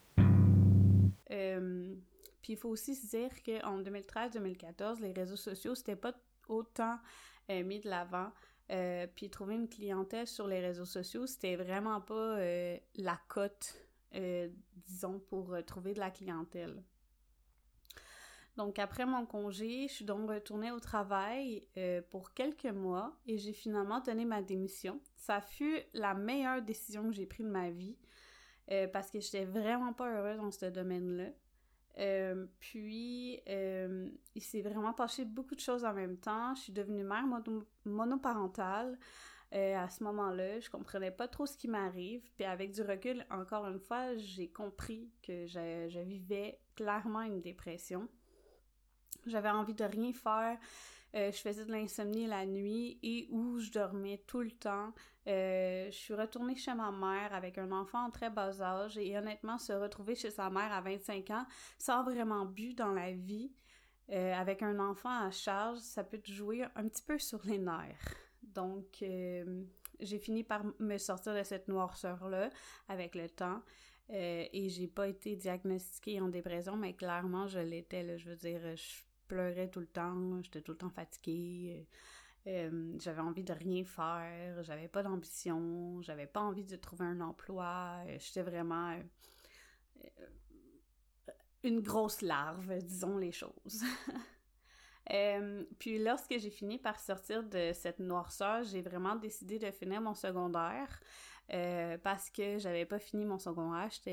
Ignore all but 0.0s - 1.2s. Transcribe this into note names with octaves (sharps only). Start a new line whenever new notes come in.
G2 C3 F3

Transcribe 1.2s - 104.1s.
puis il faut aussi se dire qu'en 2013-2014, les réseaux sociaux, c'était pas autant mis de l'avant. puis trouver une clientèle sur les réseaux sociaux, c'était vraiment pas la cote, disons, pour trouver de la clientèle. Donc après mon congé, je suis donc retournée au travail euh, pour quelques mois et j'ai finalement donné ma démission. Ça fut la meilleure décision que j'ai prise de ma vie euh, parce que j'étais vraiment pas heureuse dans ce domaine-là. Euh, puis il s'est vraiment passé beaucoup de choses en même temps. Je suis devenue mère monoparentale. à ce moment-là, je comprenais pas trop ce qui m'arrive. Puis avec du recul, encore une fois, j'ai compris que je vivais clairement une dépression. J'avais envie de rien faire. Euh, je faisais de l'insomnie la nuit et où je dormais tout le temps. Euh, je suis retournée chez ma mère avec un enfant en très bas âge et honnêtement, se retrouver chez sa mère à 25 ans sans vraiment but dans la vie, euh, avec un enfant à charge, ça peut te jouer un petit peu sur les nerfs. Donc, j'ai fini par me sortir de cette noirceur-là avec le temps. et j'ai pas été diagnostiquée en dépression, mais clairement, je l'étais. Je veux dire, je pleurais tout le temps, j'étais tout le temps fatiguée. j'avais envie de rien faire, j'avais pas d'ambition, j'avais pas envie de trouver un emploi, j'étais vraiment une grosse larve, disons les choses. Euh, puis lorsque j'ai fini par sortir de cette noirceur, j'ai vraiment décidé de finir mon secondaire euh, parce que j'avais pas fini mon secondaire.